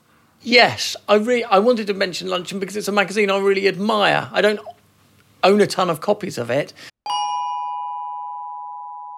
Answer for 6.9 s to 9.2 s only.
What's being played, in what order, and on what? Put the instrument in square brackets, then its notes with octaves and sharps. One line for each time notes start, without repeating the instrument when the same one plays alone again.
[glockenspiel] G#5 B5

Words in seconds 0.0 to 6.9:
Yes, I really I wanted to mention Luncheon because it's a magazine I really admire. I don't own a ton of copies of it,